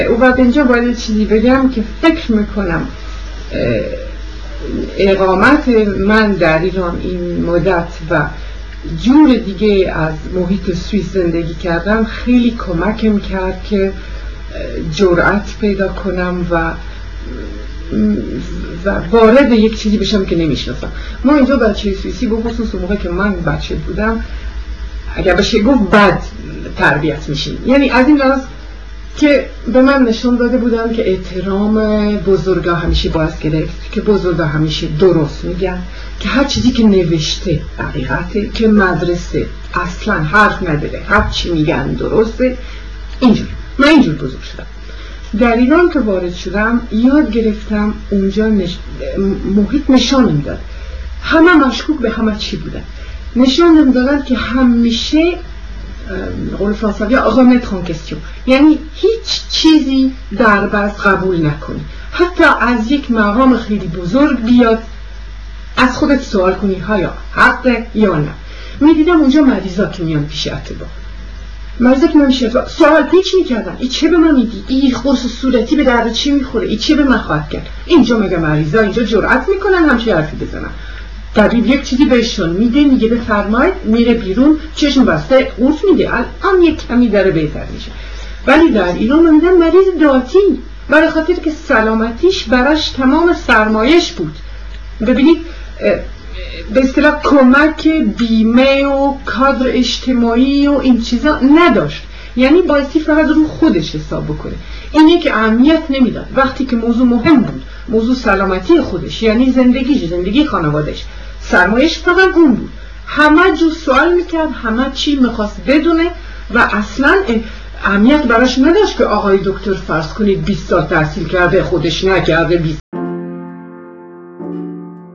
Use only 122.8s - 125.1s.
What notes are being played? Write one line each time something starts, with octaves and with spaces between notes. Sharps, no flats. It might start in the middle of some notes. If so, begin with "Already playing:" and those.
F3 A3 C4 F4
F3 A3 D4 F#4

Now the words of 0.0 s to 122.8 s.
او بعد اینجا باید چیزی بگم که فکر می‌کنم اقامت من در ایران این مدت و جور دیگه از محیط سوئیس زندگی کردم خیلی کمکم کرد که جرأت پیدا کنم و و وارد یک چیزی بشم که نمی‌شناسم. ما اینجا بچه سوئیسی به خصوص موقع که من بچه بودم اگر بشه گفت بد تربیت میشین یعنی از این لحاظ که به من نشون داده بودن که احترام بزرگا همیشه باید گرفت که بزرگا همیشه درست میگن که هر چیزی که نوشته حقیقته که مدرسه اصلا حرف نداره هر چی میگن درسته. اینجور. من اینجور بزرگ شدم. در ایران که وارد شدم یاد گرفتم اونجا نش... محیط نشان می‌داد. همه مشکوک به همه چی بودن. نشان دادن که همیشه قول فرانسوی آقا متران کستیون یعنی هیچ چیزی در بس قبول نکنی. حتی از یک مقام خیلی بزرگ بیاد از خودت سوال کنی ها حق یا نه. می‌دیدم اونجا مریضا که میان پیش اتبا مرزا که من سوال پیچ می‌کردم ای چه به من میگی؟ ای خورس صورتی به درد چی می‌خوره؟ ای چه به من خواهد کرد؟ اینجا مگه مریضا اینجا جرأت می‌کنن همچی حرفی بزنن؟ طبیب یک چیزی بهشون میده میگه بفرمایید میره بیرون چشم بسته قورت میده. الان یک کمی داره بهتر میشه. ولی در ایران من مریض داتی. برای خاطر که سلامتیش براش تمام سرمایش بود. ببینید به اصطلاح کمک بیمه و کادر اجتماعی و این چیزا نداشت. یعنی بایستی فقط رو خودش حساب بکنه. اینه که اهمیت نمی‌داد. وقتی که موضوع مهم بود موضوع سلامتی خودش یعنی زندگیش زندگی خانوادش سرمایش فقط اون بود. همه جو سوال می‌کرد همه چی می‌خواست بدونه و اصلا اهمیت براش نداشت که آقای دکتر فرض کنید 20 سال تحصیل کرده خودش نکرده 20